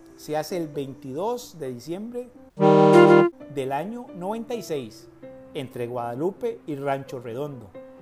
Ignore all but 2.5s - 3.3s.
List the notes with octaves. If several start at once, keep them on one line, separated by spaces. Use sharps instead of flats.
D#3 G3
F4
F4